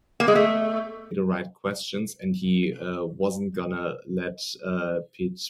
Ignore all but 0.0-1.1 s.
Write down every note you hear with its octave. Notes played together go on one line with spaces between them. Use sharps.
A#3
G#3
A3